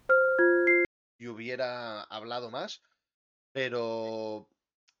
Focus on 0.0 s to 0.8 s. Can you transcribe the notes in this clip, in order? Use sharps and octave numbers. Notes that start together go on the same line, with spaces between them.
C5 F6
F4 G#6
F4 C7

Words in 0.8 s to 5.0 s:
y hubiera hablado más, pero